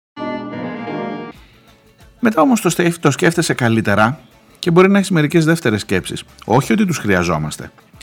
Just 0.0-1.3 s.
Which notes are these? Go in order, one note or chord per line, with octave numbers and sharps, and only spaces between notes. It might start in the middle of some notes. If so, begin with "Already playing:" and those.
B2 G#3 D4 D#4 F#4
A#2 F3 A#3 B3 D#4
G#3
A#3
D#3 G#3 A#3 D4 F#4